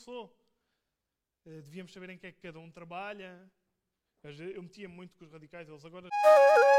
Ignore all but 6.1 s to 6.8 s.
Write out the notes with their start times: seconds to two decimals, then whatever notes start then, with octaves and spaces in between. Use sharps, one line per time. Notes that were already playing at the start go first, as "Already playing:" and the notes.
Already playing: G#5
6.24 D#5
6.37 C#5
6.50 D#5
6.56 A#4
6.63 C#5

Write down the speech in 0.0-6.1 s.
sou. Uh, devíamos saber em que é que cada um trabalha. Eu metia muito com os radicais, eles agora